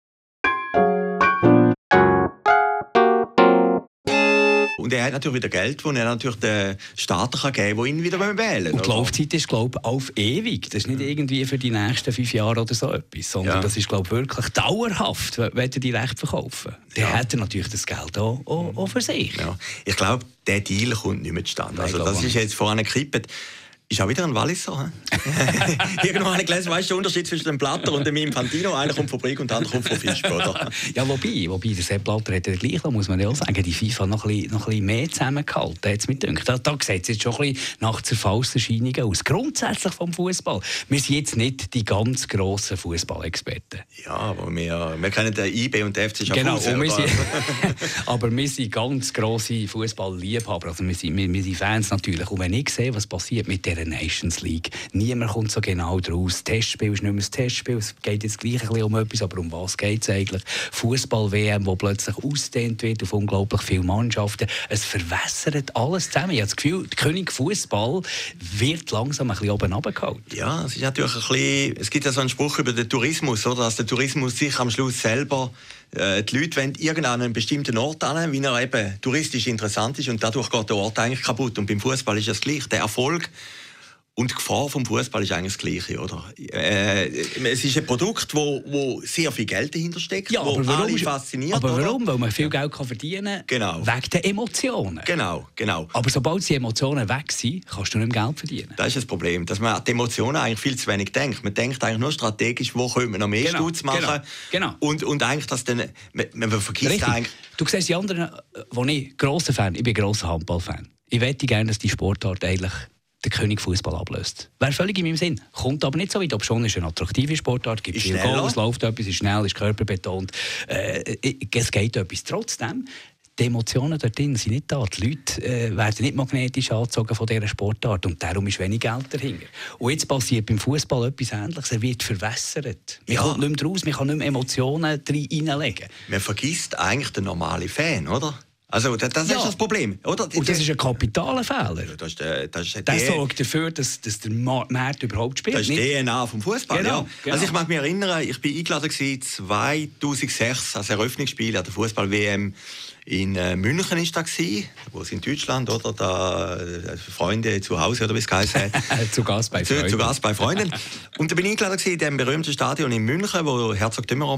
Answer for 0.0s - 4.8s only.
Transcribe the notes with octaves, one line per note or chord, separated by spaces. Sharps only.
C6 G#6 D7
F#3 G#4 C#5 F5
C#6 F#6 G6 D7
A#2 F3 B3 D4
C#2 F#2 F#4 C#5 F#5 G#5
G#4 F5 F#5
A#3 F#4 G4
F#3 A#3 C4 F4
G#3 C#4 G#4 A5